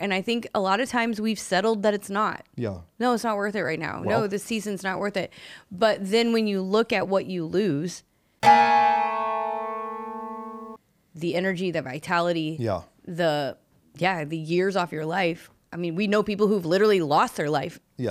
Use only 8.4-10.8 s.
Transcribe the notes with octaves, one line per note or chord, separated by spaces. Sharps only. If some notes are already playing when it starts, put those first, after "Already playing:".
A3 A#3 G#5